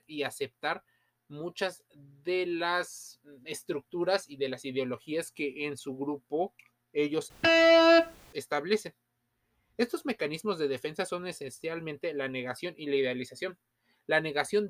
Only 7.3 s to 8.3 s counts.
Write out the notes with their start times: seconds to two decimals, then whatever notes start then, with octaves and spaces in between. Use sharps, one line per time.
7.45 E4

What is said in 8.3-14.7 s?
establecen. Estos mecanismos de defensa son esencialmente la negación y la idealización. La negación